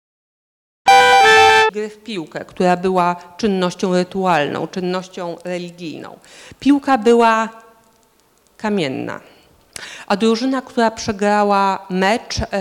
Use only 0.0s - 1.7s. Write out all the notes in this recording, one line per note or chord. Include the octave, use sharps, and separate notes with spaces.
B4 G5
A4 A5